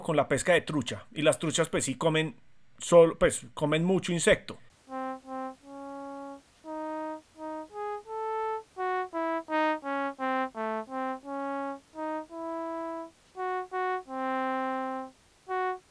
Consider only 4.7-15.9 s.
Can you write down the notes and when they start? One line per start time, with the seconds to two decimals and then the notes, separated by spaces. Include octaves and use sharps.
4.90 C4
5.25 C4
5.61 C#4
6.66 D#4
7.37 D#4
7.72 G#4
8.08 A4
8.78 F#4
9.14 E4
9.49 D#4
9.84 C#4
10.20 C4
10.55 A3
10.90 C4
11.26 C#4
11.96 D#4
12.32 E4
13.37 F#4
13.73 F#4
14.08 C4
15.49 F#4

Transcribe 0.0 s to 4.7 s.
con la pesca de trucha. Y las truchas pues sí comen, solo, pues, comen mucho insecto.